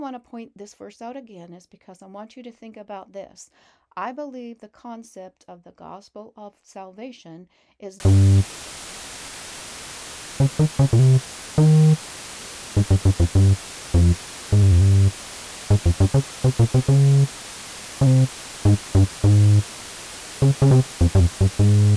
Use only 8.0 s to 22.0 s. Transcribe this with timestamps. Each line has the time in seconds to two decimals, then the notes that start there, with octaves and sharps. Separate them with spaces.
8.05 G2
10.40 C#3
10.59 D#3
10.79 C#3
10.93 A#2
10.99 C3
11.58 D#3
12.77 G#2
12.91 G2
13.05 G2
13.20 F2
13.35 G2
13.94 F2
14.52 G#2
14.62 G2
14.71 F2
14.81 G2
15.70 G#2
15.86 F2
16.00 G2
16.14 C#3
16.44 C3
16.59 A#2
16.74 C3
16.88 C#3
18.01 C#3
18.06 C3
18.65 G#2
18.95 G2
19.24 G#2
20.42 C#3
20.62 C#3
20.71 C3
21.01 F2
21.15 G2
21.20 F2
21.41 G2
21.59 G#2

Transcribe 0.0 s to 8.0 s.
want to point this verse out again is because I want you to think about this. I believe the concept of the gospel of salvation is